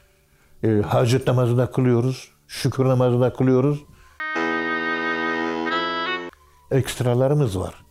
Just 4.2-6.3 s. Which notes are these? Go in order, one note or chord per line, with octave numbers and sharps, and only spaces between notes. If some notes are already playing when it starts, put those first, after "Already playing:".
Already playing: D#4
E2
D#4
F2 E4
F#4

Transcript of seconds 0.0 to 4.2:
E, hacet namazı da kılıyoruz. Şükür namazı da kılıyoruz.